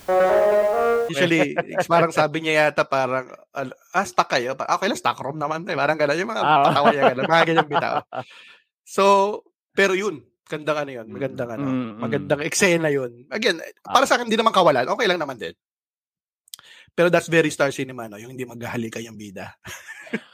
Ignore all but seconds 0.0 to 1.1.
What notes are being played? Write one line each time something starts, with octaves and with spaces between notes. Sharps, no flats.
F#3
F#3
G#3
G#3
G#3
G#3
A#3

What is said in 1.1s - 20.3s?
usually, parang sabi niya yata parang, ah, stuck kayo. Okay lang, stock room naman. Eh. Parang gano'n. Yung mga Ah. patawa niya gano'n. Mga ganyan bitaw. So, pero yun, gandang ano yun, magandang ano, Mm, mm. magandang eksena yun. Again, para sa akin, hindi naman kawalan, okay lang naman din. Pero that's very Star Cinema, no? yung hindi maghahalikan yung bida.